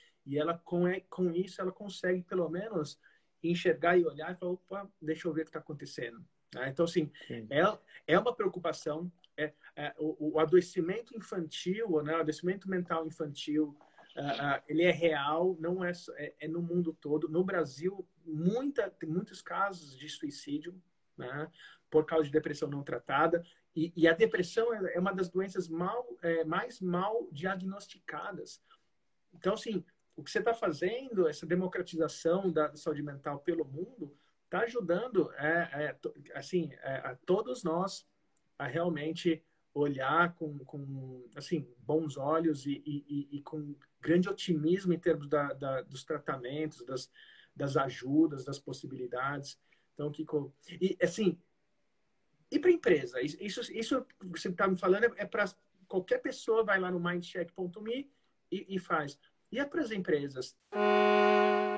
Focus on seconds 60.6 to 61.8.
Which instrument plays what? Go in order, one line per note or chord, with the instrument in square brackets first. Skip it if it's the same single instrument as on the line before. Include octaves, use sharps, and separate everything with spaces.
[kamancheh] G#3 F#4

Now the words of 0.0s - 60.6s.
e ela, com, com isso, ela consegue, pelo menos, enxergar e olhar e falar, opa, deixa eu ver o que está acontecendo. Né? Então, assim, é, é uma preocupação. É, é o, o, adoecimento infantil, né, o adoecimento mental infantil, uh, uh, ele é real, não é, é, é, no mundo todo. No Brasil, muita, tem muitos casos de suicídio, né, por causa de depressão não tratada. E, e a depressão é, é uma das doenças mal, é, mais mal diagnosticadas. Então, assim, o que você está fazendo, essa democratização da saúde mental pelo mundo, está ajudando é, é, assim, é, a todos nós a realmente olhar com, com assim, bons olhos e, e, e, com grande otimismo em termos da, da, dos tratamentos, das, das ajudas, das possibilidades. Então, Kiko, e assim, e para empresa? Isso, isso que você está me falando é, é para qualquer pessoa vai lá no mindcheck.me e, e faz. E é para as empresas?